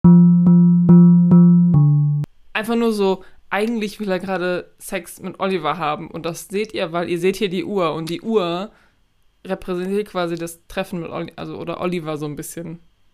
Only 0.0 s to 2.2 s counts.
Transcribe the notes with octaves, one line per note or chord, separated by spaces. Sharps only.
F3
F3
F3
F3
D3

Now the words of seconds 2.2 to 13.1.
Einfach nur so, eigentlich will er gerade Sex mit Oliver haben. Und das seht ihr, weil ihr seht hier die Uhr. Und die Uhr repräsentiert quasi das Treffen mit Oliver, also oder Oliver so ein bisschen.